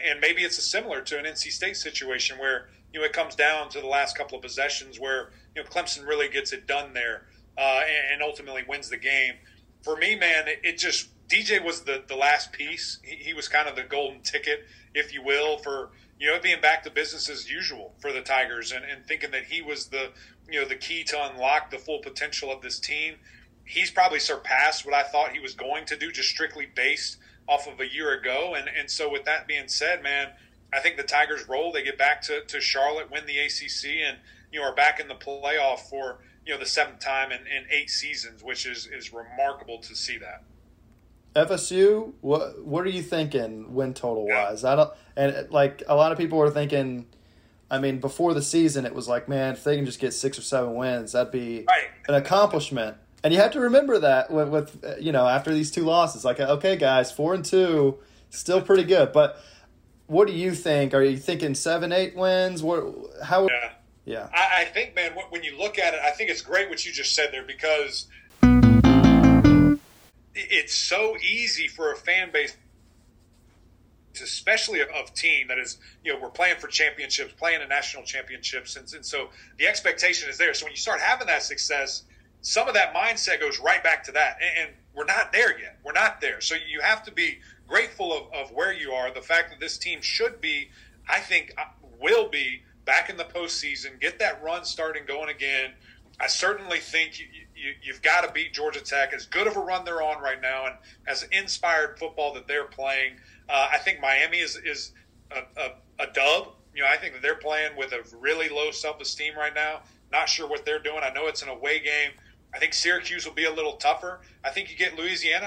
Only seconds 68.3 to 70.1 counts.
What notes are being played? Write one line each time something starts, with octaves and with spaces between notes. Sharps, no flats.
B1 B3
A2 B3
A1 C4
A1 C4
A2 C4
E1 D4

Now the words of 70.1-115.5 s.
it's so easy for a fan base especially of, team that is, you know, we're playing for championships, playing a national championships. And, and so the expectation is there. So when you start having that success, some of that mindset goes right back to that. And, and we're not there yet. We're not there. So you have to be grateful of, of where you are. The fact that this team should be, I think, uh, will be back in the postseason, get that run starting going again. I certainly think you, you, have got to beat Georgia Tech. As good of a run they're on right now, and as inspired football that they're playing, uh, I think Miami is is a, a, a, dub. You know, I think that they're playing with a really low self esteem right now. Not sure what they're doing. I know it's an away game. I think Syracuse will be a little tougher. I think you get Louisiana.